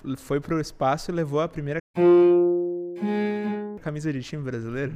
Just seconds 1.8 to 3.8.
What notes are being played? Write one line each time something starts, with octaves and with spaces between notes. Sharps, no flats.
F3
G#3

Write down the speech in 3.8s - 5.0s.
camisa de time brasileiro,